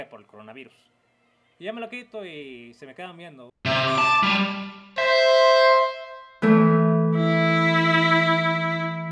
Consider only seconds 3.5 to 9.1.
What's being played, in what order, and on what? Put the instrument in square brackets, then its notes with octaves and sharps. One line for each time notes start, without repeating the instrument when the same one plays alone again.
[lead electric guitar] C3 [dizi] E5
[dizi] D6
[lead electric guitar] A5
G3
[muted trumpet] C5 [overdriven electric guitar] E5
[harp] E3 A3
[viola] E4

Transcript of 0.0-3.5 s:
Por el coronavirus. Y ya me lo quito y se me quedan viendo.